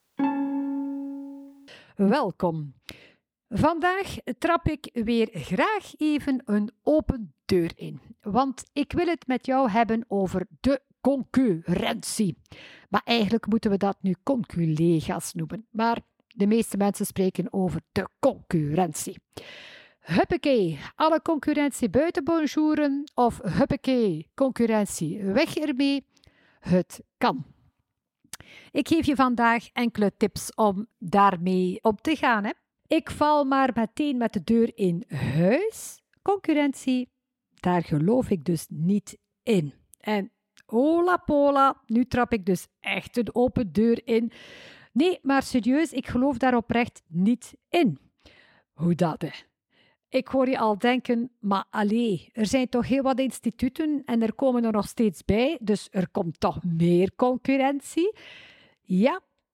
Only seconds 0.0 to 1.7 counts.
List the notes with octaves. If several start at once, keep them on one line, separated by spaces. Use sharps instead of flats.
C#4 A5